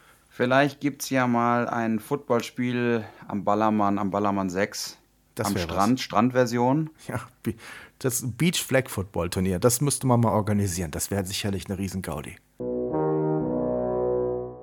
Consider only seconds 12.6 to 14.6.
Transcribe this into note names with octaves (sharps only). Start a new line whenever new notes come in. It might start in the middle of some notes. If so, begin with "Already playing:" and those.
Already playing: B1 B2
D#2 D#3
B1 B2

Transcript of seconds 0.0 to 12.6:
Vielleicht gibt es ja mal ein Footballspiel am Ballermann, am Ballermann 6. Das am wär was. Strand, Strandversion. Ja, das Beach Flag Football Turnier, das müsste man mal organisieren. Das wäre sicherlich eine riesen Gaudi.